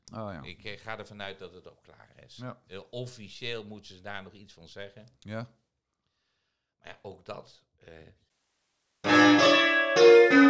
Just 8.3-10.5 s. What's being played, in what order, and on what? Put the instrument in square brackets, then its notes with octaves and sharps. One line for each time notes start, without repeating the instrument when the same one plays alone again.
[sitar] G2 A#2 D4
E4 C#5 D5
[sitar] F4 [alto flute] A#4
[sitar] B3 [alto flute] C#4